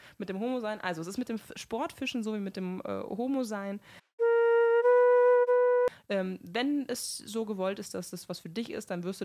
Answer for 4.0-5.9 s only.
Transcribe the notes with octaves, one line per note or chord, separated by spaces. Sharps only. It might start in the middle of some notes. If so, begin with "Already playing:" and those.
A#4
B4
B4